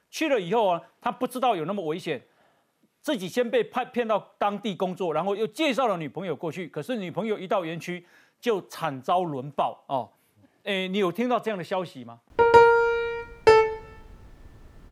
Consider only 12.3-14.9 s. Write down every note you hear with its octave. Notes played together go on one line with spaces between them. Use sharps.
A#4
A#4
A4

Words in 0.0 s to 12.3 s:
去了以后啊，他不知道有那么危险，自己先被派骗到当地工作，然后又介绍了女朋友过去。可是女朋友一到园区就惨遭轮暴哦。哎，你有听到这样的消息吗？